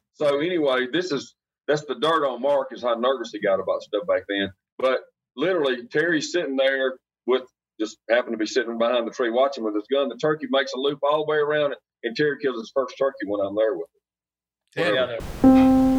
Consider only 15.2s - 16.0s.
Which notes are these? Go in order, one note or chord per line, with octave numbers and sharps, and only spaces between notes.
C4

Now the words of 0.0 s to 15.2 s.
So anyway, this is that's the dirt on Mark is how nervous he got about stuff back then. But literally, Terry's sitting there with just happened to be sitting behind the tree watching with his gun. The turkey makes a loop all the way around it, and Terry kills his first turkey when I'm there with him. Yeah.